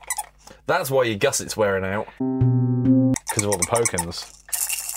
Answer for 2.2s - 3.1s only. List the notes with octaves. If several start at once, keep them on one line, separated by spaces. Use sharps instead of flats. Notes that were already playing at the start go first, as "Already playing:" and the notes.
Already playing: C3
B2
C4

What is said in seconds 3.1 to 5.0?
because of all the pokins.